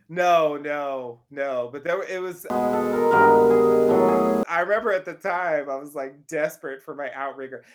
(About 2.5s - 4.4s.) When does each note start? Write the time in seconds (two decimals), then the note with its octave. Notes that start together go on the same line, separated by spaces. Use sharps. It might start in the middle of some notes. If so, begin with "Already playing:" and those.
Already playing: B2 G#3 B3 G#4
2.73 A4
2.93 A#4
3.11 G2 D#3 G#3 B3 A#4
3.50 G#4
3.89 A2 F#3 B3 A4
4.08 G#4